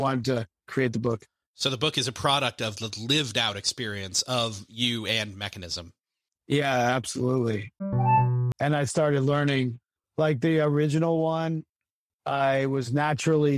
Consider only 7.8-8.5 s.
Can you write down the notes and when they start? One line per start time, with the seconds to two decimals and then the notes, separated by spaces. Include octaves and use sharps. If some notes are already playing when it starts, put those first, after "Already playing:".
Already playing: G3
7.93 B2
7.98 G5
8.05 A5
8.17 B2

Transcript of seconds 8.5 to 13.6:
And I started learning like the original one. I was naturally